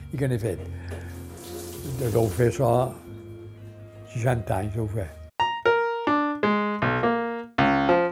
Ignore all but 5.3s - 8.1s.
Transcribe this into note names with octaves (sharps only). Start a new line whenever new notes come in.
A#5
A#4
D4
G#3
B1
A#3
C#2
F3